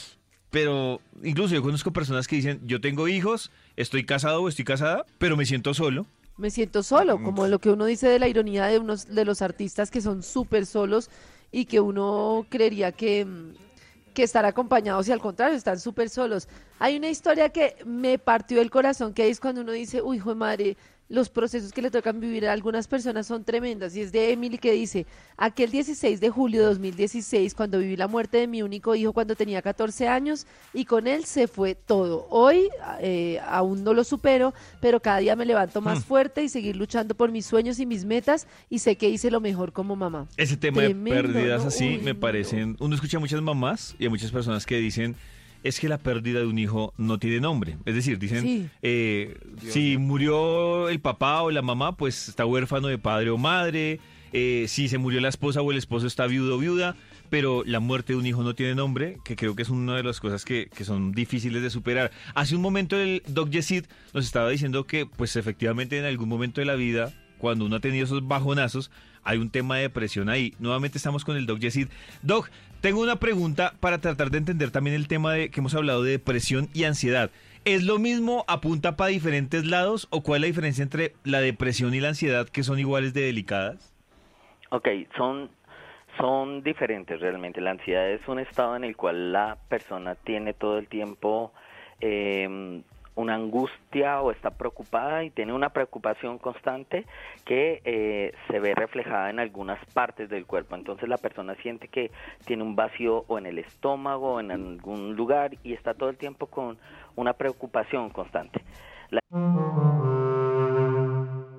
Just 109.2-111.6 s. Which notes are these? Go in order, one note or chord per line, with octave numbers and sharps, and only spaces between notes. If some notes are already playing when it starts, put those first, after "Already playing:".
F3
D#3
D3
C3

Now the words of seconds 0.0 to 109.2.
pero incluso yo conozco personas que dicen, "Yo tengo hijos, estoy casado o estoy casada, pero me siento solo." me siento solo, como lo que uno dice de la ironía de unos de los artistas que son súper solos y que uno creería que, mm, que estar acompañados y al contrario, están súper solos. Hay una historia que me partió el corazón, que es cuando uno dice, uy, hijo de madre, los procesos que le tocan vivir a algunas personas son tremendas. Y es de Emily que dice, aquel 16 de julio de 2016, cuando viví la muerte de mi único hijo cuando tenía 14 años, y con él se fue todo. Hoy eh, aún no lo supero, pero cada día me levanto más Hmm. fuerte y seguir luchando por mis sueños y mis metas, y sé que hice lo mejor como mamá. Ese tema Tremendo, de pérdidas ¿no? así Uy, me parecen. Uno escucha a muchas mamás y a muchas personas que dicen es que la pérdida de un hijo no tiene nombre. Es decir, dicen, Sí. eh, si murió el papá o la mamá, pues está huérfano de padre o madre. Eh, si se murió la esposa o el esposo está viudo o viuda, pero la muerte de un hijo no tiene nombre, que creo que es una de las cosas que, que son difíciles de superar. Hace un momento el Doc Yesid nos estaba diciendo que, pues efectivamente en algún momento de la vida, cuando uno ha tenido esos bajonazos, hay un tema de depresión ahí. Nuevamente estamos con el Doc Yesid. Doc, tengo una pregunta para tratar de entender también el tema de que hemos hablado de depresión y ansiedad. ¿Es lo mismo, apunta para diferentes lados o cuál es la diferencia entre la depresión y la ansiedad que son iguales de delicadas? Ok, son, son diferentes realmente. La ansiedad es un estado en el cual la persona tiene todo el tiempo eh, una angustia o está preocupada y tiene una preocupación constante que eh, se ve reflejada en algunas partes del cuerpo. Entonces la persona siente que tiene un vacío o en el estómago o en algún lugar y está todo el tiempo con una preocupación constante. La